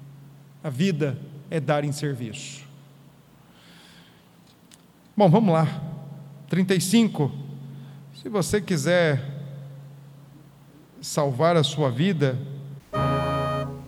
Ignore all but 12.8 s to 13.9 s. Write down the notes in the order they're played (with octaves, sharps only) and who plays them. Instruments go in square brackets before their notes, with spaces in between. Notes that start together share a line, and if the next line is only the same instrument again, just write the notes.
[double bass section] E2 C#3 [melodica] D#5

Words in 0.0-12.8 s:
a vida é dar em serviço. Bom, vamos lá. 35. Se você quiser salvar a sua vida,